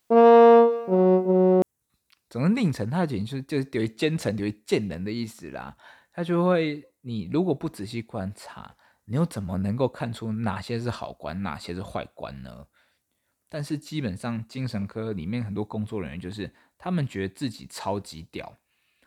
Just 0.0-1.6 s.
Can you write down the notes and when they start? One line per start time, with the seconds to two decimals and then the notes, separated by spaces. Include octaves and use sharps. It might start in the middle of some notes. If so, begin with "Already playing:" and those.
0.11 A#3
0.89 F#3
1.27 F#3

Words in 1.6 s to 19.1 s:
总之佞臣他简直就就是等于奸臣，等于贱人的意思啦。他就会，你如果不仔细观察，你又怎么能够看出哪些是好官，哪些是坏官呢？但是基本上，精神科里面很多工作人员就是他们觉得自己超级屌，